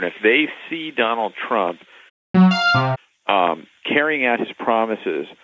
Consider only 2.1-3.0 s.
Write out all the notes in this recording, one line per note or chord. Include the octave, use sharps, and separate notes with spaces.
F#3
F5
C3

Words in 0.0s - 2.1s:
And if they see Donald Trump